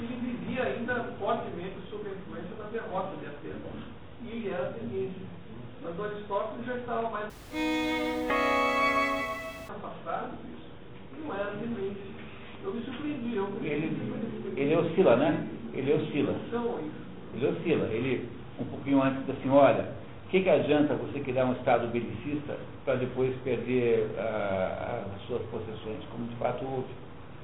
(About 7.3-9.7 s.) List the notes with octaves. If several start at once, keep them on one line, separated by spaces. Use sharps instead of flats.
B3 D#4
C#4 G#4 D#5 E5 C#6